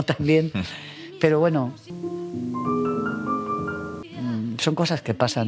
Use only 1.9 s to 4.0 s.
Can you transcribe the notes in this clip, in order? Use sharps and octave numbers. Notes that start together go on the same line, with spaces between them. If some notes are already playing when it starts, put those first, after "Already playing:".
Already playing: F3
F4
B2
C6
E2 D6
E6
A3
F6
C4 D6
D6
F2
F6